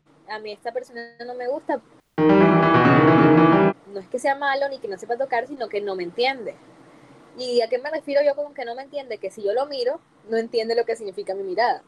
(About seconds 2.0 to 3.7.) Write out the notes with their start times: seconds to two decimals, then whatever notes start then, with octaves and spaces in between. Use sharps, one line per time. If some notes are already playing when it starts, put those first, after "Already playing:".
2.18 D#3
2.29 G3
2.41 E3
2.51 E3
2.63 E3
2.74 B2
2.85 C#3
2.96 D#3
3.07 E3
3.18 C#3
3.22 D#3
3.37 E3
3.52 G3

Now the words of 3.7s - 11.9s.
no es que sea malo ni que no sepa tocar, sino que no me entiende. ¿Y a qué me refiero yo con que no me entiende? Que si yo lo miro, no entiende lo que significa mi mirada.